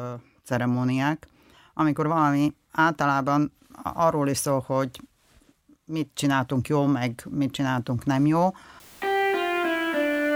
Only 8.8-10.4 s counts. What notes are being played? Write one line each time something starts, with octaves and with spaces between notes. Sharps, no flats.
G4
F4
E4
D4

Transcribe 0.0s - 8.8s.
ceremóniák, amikor valami általában arról is szól, hogy mit csináltunk jó, meg mit csináltunk nem jó.